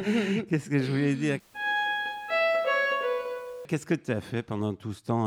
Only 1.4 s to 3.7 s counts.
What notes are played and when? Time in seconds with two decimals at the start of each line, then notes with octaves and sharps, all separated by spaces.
1.56 G#5
2.29 E5
2.66 C#5
3.02 B4